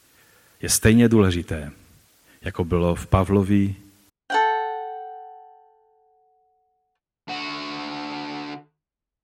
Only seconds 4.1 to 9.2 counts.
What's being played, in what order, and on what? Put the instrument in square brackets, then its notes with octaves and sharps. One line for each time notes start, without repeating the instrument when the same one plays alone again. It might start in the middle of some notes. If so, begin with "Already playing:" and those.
[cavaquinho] A4 F#5 G5
[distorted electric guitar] D3 F#4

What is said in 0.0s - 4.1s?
je stejně důležité, jako bylo v Pavlovi